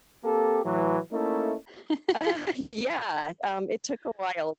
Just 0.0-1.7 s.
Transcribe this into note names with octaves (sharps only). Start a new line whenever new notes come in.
A#3 C4 G4 A4
A2 E3 F#3
A3 A#3 C#4 D#4 E4 A4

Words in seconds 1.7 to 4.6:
uh, yeah, um, it took a while.